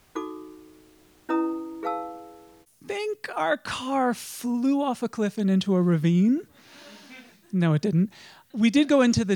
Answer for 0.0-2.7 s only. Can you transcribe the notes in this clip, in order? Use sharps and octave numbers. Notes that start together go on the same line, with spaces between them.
D#4 F#4 A4 D6
C#4 E4 B4 D#5 A#5 D#6
G#4 B4 F5 A5 E6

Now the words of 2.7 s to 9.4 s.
think our car flew off a cliff and into a ravine. No, it didn't we did go into the